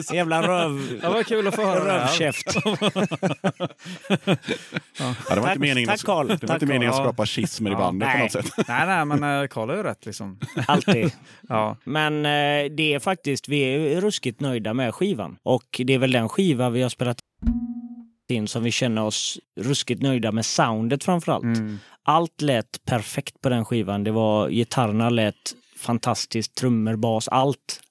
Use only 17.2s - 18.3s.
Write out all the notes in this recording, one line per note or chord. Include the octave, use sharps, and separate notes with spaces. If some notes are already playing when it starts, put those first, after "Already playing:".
A#3 B3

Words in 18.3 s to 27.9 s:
in som vi känner oss ruskigt nöjda med soundet framförallt. Mm. Allt lät perfekt på den skivan. Det var, gitarrerna lät fantastiskt, trummor, bas, allt.